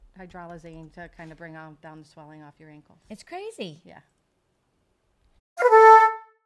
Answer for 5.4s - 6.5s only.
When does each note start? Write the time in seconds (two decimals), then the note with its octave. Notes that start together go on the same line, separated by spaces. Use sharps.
5.57 F5
5.63 B4
5.70 A4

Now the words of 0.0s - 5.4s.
hydralazine to kind of bring on, down the swelling off your ankles. It's crazy. yeah.